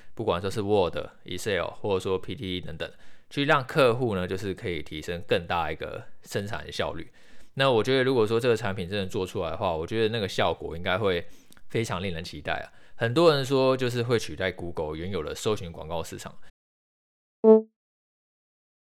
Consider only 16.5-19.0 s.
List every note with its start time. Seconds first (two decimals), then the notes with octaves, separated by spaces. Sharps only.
17.44 A3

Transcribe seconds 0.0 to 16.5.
不管说是 Word、Excel 或者说 PTE 等等，去让客户呢就是可以提升更大一个生产的效率。那我觉得如果说这个产品真的做出来的话，我觉得那个效果应该会。非常令人期待啊！很多人说就是会取代 Google 原有的搜寻广告市场，